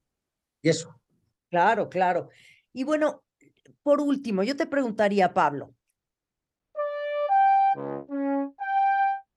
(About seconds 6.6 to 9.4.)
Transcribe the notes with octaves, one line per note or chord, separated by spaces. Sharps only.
D5
G5
C#2
C#4
G5